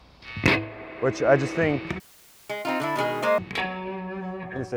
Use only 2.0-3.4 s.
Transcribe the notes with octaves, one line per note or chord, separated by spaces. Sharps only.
G#3
C4 D#4 F4
D3 D4 E4
B2 D#3 G#3 G#4
G#3 A#3 C5 D#5